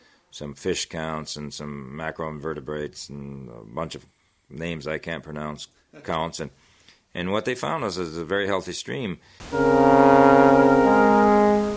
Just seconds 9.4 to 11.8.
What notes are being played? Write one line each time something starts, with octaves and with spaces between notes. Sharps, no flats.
C#3 C4 A#4
G#3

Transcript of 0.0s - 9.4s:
some fish counts and some macroinvertebrates and a bunch of names I can't pronounce counts and and what they found was, was a very healthy stream